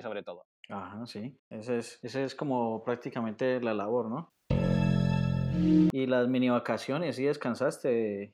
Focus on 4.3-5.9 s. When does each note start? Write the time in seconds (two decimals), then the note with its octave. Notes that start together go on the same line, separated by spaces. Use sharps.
4.50 F1 A5 E6 G#6
5.44 D#3 F3 D#4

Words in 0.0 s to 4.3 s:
sobre todo. Ajá, sí. Ese es, ese es como prácticamente la labor, ¿no?